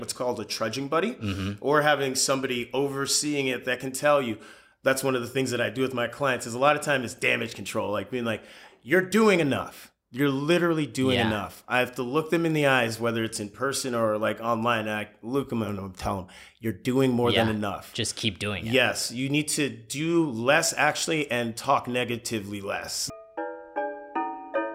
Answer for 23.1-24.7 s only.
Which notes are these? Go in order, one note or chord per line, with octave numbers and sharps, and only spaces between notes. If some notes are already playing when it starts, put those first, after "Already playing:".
Already playing: A4 E5
E4 B4 D5 G#5
D4 G#4 D5 G#5
C#4 E4 A4
E4 A4 C#5 E5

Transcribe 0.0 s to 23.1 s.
what's called a trudging buddy, mm-hmm. or having somebody overseeing it that can tell you. That's one of the things that I do with my clients. Is a lot of time is damage control, like being like, "You're doing enough. You're literally doing Yeah. enough." I have to look them in the eyes, whether it's in person or like online. And I look them and I'm tell them, "You're doing more yeah, than enough." Just keep doing it. Yes, you need to do less actually and talk negatively less.